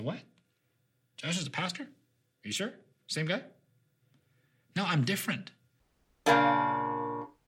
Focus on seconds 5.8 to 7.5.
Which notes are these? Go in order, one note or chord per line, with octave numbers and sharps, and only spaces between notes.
A#2 C#3 A#3 D4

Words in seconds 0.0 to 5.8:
what? Josh is a pastor. Are you sure? Same guy? No, I'm different.